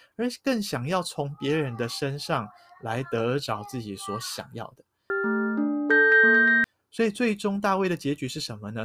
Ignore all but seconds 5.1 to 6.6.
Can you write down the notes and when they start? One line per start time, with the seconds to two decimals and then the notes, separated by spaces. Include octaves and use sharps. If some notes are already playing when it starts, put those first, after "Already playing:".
Already playing: G4 F6 A6
5.24 A3
5.57 D4
5.90 A4 G6 A#6
6.12 G6 A#6
6.23 A#3
6.34 G6 A#6
6.47 A#6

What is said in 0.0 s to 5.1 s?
而更想要从别人的身上来得着自己所想要的。